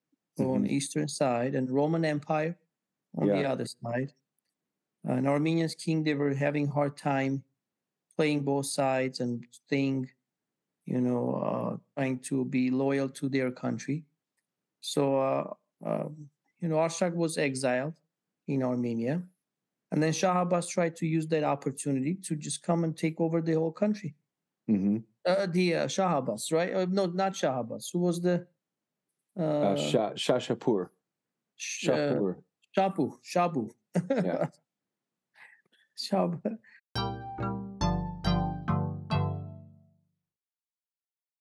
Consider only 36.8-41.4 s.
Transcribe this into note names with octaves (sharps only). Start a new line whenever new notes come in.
C2 A#2 G3 G5
C2 A#2 G3
G1 G2 D3 F3 A5
G1 G2 D3 F3 G5
G2 D3 F3 A3
G2 D3 F3 A3 E5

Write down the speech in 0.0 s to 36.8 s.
mm-hmm. on eastern side, and Roman Empire on yeah. the other side. Uh, an Armenians king, they were having hard time playing both sides and staying, you know, uh, trying to be loyal to their country. So, uh, um, you know, Arshak was exiled in Armenia. And then Shah Abbas tried to use that opportunity to just come and take over the whole country. Mm-hmm. Uh, the uh, Shah Abbas, right? Uh, no, not Shah Abbas. Who was the? Uh, Shah, Shah Shapur. Shapur. Shabu, Shabu. Yeah. Shabu.